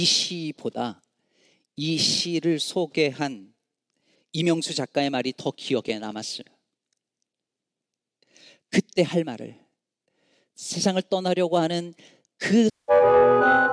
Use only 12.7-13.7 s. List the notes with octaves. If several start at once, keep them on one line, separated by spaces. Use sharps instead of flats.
B4 D5 G#5
B2 G#4 B4
C4 F#6